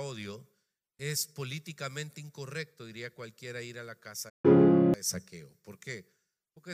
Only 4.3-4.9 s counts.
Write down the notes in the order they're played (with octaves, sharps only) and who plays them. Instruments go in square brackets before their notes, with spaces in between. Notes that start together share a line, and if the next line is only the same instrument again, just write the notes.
[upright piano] A2 G#3 C#4 G#4 [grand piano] C#3 F3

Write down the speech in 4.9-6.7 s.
de saqueo. ¿Por qué? Porque